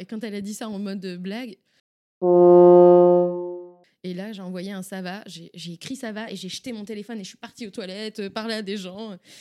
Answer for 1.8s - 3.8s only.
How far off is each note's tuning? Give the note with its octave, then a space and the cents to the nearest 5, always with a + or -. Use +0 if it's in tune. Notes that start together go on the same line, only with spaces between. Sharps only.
F3 +20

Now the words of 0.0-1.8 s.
Et quand elle a dit ça en mode euh, blague,